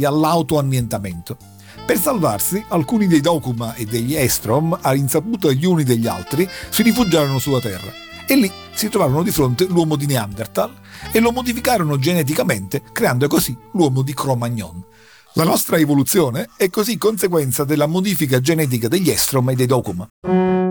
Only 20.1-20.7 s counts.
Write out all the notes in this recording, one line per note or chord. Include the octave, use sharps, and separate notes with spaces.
F#3